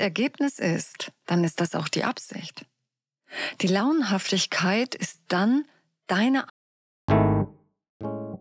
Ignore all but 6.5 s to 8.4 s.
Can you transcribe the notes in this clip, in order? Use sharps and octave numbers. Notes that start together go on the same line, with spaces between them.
G#1 G#2 D#3 A3 E4
A2 G#3 C#4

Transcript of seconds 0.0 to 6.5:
Ergebnis ist, dann ist das auch die Absicht. Die Launenhaftigkeit ist dann deine